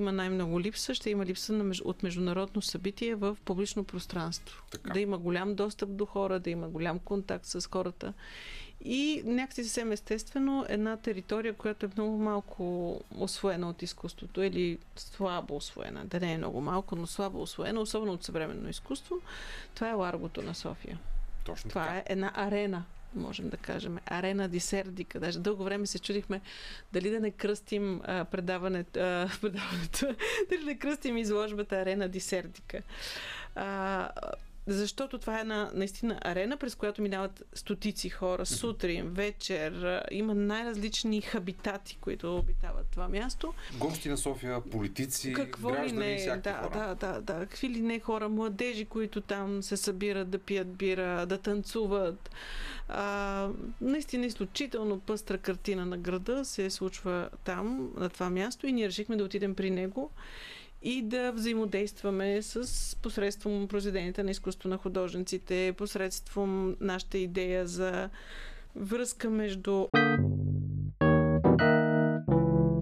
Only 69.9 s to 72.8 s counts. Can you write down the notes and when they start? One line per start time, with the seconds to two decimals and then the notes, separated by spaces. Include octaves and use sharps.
69.94 D3 A#3 D#6 G6 B6
70.18 G1
71.01 D#2 D#3 C#5
71.44 F2 B2 D#3 E3 G3 B3
71.59 D#3 A#3 D#4 D#5 E5 F#6
72.28 C#2 E3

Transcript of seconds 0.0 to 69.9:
има най-много липса. Ще има липса на, от международно събитие в публично пространство. Така. Да има голям достъп до хора, да има голям контакт с хората. И някакси съвсем естествено една територия, която е много малко освоена от изкуството или слабо освоена. Да не е много малко, но слабо освоена, особено от съвременно изкуство. Това е Ларгото на София. Точно Това така. е една арена, можем да кажем. Арена Дисердика. Даже дълго време се чудихме дали да не кръстим а, предаването, а, предаването дали да кръстим изложбата Арена Дисердика. А, защото това е една наистина арена, през която минават стотици хора сутрин, вечер. Има най-различни хабитати, които обитават това място. Гости на София, политици, Какво ли граждани, не, всякакви да, хора. да, да, да, какви ли не хора, младежи, които там се събират да пият бира, да танцуват. А, наистина изключително пъстра картина на града се случва там, на това място и ние решихме да отидем при него и да взаимодействаме с посредством произведенията на изкуство на художниците, посредством нашата идея за връзка между